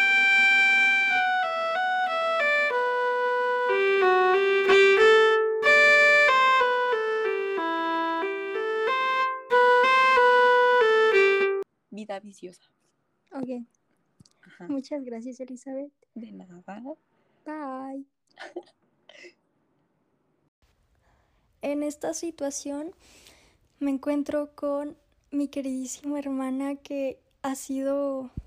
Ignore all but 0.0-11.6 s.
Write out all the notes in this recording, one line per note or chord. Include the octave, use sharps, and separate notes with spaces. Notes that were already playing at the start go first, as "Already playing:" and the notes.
Already playing: G5
F#5
E5
F#5
E5
D5
B4
G4
F#4
G4
G4
A4
D5
C5
B4
A4
G4
E4
G4
A4
C5
B4
C5
B4
A4
G4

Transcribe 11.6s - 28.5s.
vida viciosa. Ok. Ajá. Muchas gracias, Elizabeth. De nada. Bye. En esta situación me encuentro con mi queridísima hermana que ha sido